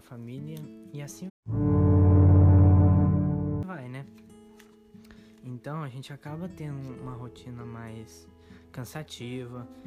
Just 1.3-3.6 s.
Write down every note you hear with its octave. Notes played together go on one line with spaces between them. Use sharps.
A1 F#2 D3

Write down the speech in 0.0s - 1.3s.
família e assim